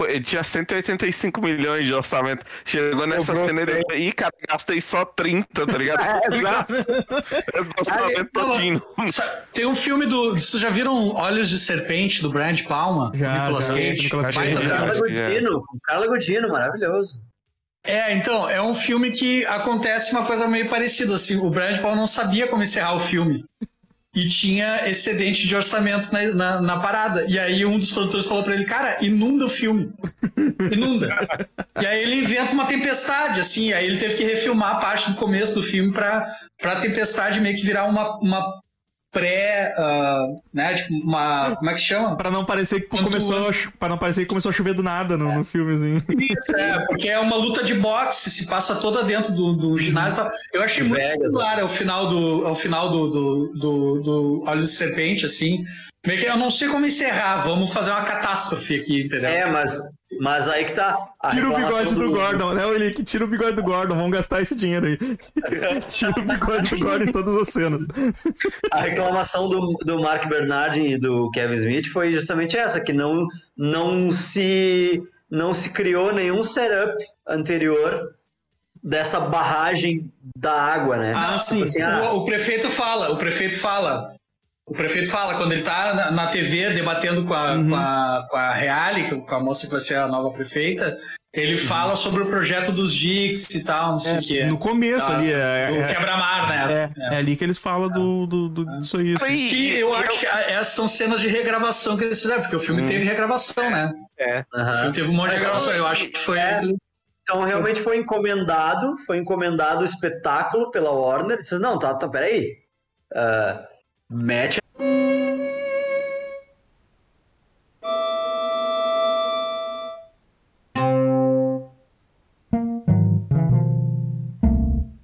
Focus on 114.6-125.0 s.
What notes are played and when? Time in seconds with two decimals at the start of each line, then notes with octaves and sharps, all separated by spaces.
114.78 C4 C#5
115.40 C#5
117.84 E5 D6
120.75 C3 C4
122.53 A#3
122.88 G#2 D#3 E3 F#3
123.31 C#3 E3
123.49 B2 D#3 F3
124.43 D#1 C2 A3 A#3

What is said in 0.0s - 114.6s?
ele tinha 185 milhões de orçamento. Chegou nessa Sobrou cena e ele, ih, cara, gastei só 30, tá ligado? exato. Esse orçamento Não, todinho. Tem um filme do. Vocês já viram Olhos de Serpente, do Brad Palma? Já, Nicolas já, Cage? Nicolas Cage. filme. Carla é. Godino, Carla Godino, maravilhoso. É, então, é um filme que acontece uma coisa meio parecida, assim, o Brad Paul não sabia como encerrar o filme. E tinha excedente de orçamento na, na, na parada. E aí um dos produtores falou pra ele, cara, inunda o filme. Inunda. e aí ele inventa uma tempestade, assim, aí ele teve que refilmar a parte do começo do filme pra, pra tempestade meio que virar uma, uma pré, ah, né, tipo, uma, como é que chama? Pra não parecer que Quando começou, tu- a cho- pra não parecer que começou a chover do nada no, no filme, assim. É, porque é uma luta de boxe, se passa toda dentro do, do ginásio. Eu achei muito Vegas, similar ao final do, ao final do, do, do, do Olhos de Serpente, assim. Meio que eu não sei como encerrar, vamos fazer uma catástrofe aqui, entendeu? É, mas, Mas aí que tá. a Tira o reclamação bigode do Gordon, né, Olick? Tira o bigode do Gordon, vamos gastar esse dinheiro aí. Tira o bigode do Gordon em todas as cenas. A reclamação do, do Mark Bernardin e do Kevin Smith foi justamente essa, que não, não, se, não se criou nenhum setup anterior dessa barragem da água, né? Ah, Tipo sim. assim, ah, O, o prefeito fala, o prefeito fala. O prefeito fala, quando ele tá na, na TV debatendo com a, Uhum. com, a, com a Reale, que- com a moça que vai ser a nova prefeita, ele fala sobre o projeto dos DICs e tal, não sei o que. Uhum. No começo ali, é, o é, quebra-mar, né? é, é ali que eles falam do, do, do, disso aí. assim. Que eu acho que essas são cenas de regravação que eles fizeram, porque o Uhum. filme teve regravação, né? É. O filme teve um monte de regravação. Eu acho que foi. É. Então realmente foi encomendado, foi encomendado o espetáculo pela Warner. Disse, não, tá, tá, peraí. Ah, mete